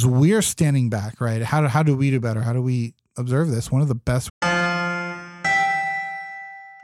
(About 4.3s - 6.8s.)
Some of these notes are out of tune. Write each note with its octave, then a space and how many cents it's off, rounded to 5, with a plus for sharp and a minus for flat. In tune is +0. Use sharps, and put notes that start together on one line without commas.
F3 +0 A5 -25
E5 +0 G5 +0